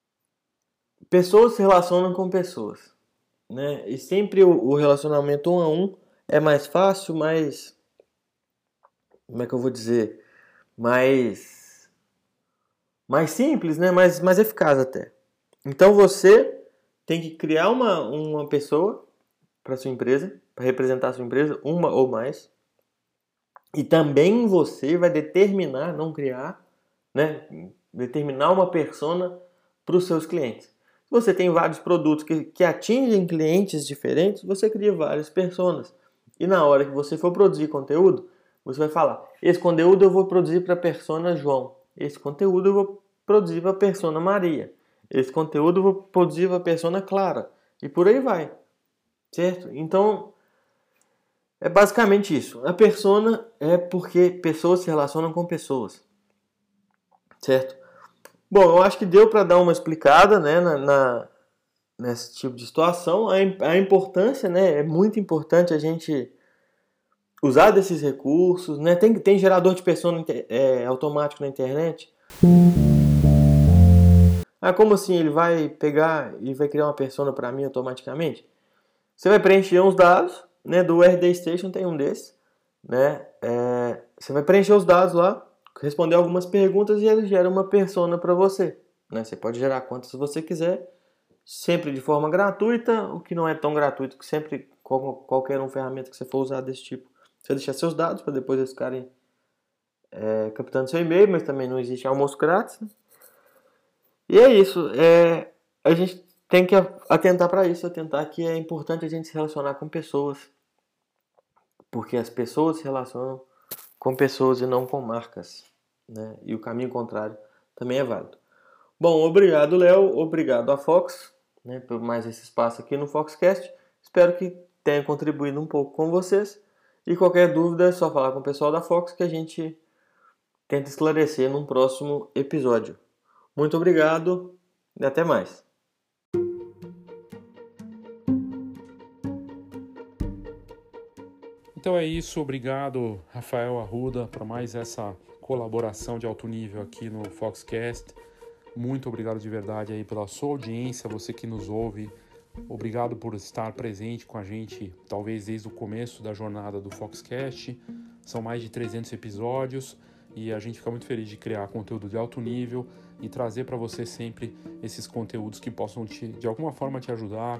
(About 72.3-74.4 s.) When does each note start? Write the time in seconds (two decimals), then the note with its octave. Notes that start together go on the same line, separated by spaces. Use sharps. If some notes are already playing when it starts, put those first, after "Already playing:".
72.43 F3
72.76 D2
73.23 D2
73.67 F2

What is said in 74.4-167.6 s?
Ah, como assim? Ele vai pegar e vai criar uma persona para mim automaticamente? Você vai preencher uns dados, né? Do RD Station tem um desses, né? É, você vai preencher os dados lá, responder algumas perguntas e ele gera uma persona para você. Né? Você pode gerar quantas você quiser, sempre de forma gratuita, o que não é tão gratuito, que sempre qualquer um ferramenta que você for usar desse tipo, você deixar seus dados para depois eles ficarem é, captando seu e-mail, mas também não existe almoço grátis. Né? E é isso. É, a gente tem que atentar para isso, atentar que é importante a gente se relacionar com pessoas, porque as pessoas se relacionam com pessoas e não com marcas, né? E o caminho contrário também é válido. Bom, obrigado, Léo. Obrigado a Fox né, por mais esse espaço aqui no Foxcast. Espero que tenha contribuído um pouco com vocês. E qualquer dúvida é só falar com o pessoal da Fox que a gente tenta esclarecer num próximo episódio. Muito obrigado e até mais. Então é isso, obrigado Rafael Arruda por mais essa colaboração de alto nível aqui no Foxcast. Muito obrigado de verdade aí pela sua audiência, você que nos ouve. Obrigado por estar presente com a gente, talvez desde o começo da jornada do Foxcast. São mais de 300 episódios e a gente fica muito feliz de criar conteúdo de alto nível e trazer para você sempre esses conteúdos que possam te, de alguma forma te ajudar,